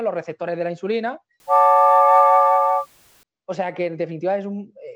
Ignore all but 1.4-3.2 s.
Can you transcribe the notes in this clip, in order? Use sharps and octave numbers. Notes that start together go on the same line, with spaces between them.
C#5 F#5 A5 D6